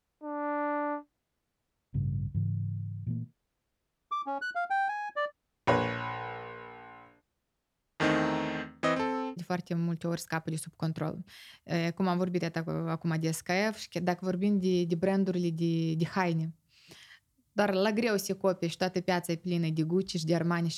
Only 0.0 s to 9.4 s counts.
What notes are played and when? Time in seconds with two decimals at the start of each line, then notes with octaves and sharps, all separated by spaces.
0.24 D4
1.94 A1 G2 C#3
2.34 G#2 C#3 E3
3.06 A#2 E3 A3 A#3
4.11 D6
4.27 C#4
4.42 F#6
4.55 F5
4.70 G5
4.88 G#5
5.16 D5
5.67 A#1 B4 C#5
8.00 E2 D#3 A3 C4 D#4
8.83 E3 C4 D#5
8.96 C4 A4